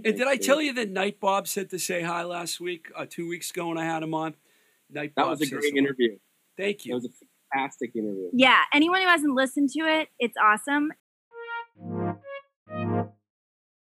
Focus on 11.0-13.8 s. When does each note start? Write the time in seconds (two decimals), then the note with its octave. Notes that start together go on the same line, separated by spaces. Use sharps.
11.33 A#4
11.77 G#2 F3 A#3
12.24 C#5
12.69 G#2 F3 A#3 D#5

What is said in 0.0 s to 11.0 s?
And did I Thank you. tell you that Night Bob said to say hi last week, uh, two weeks ago when I had him on? Night That Bob was a great hello. interview. Thank It you. was a fantastic interview. Yeah, anyone who hasn't listened to it, it's awesome.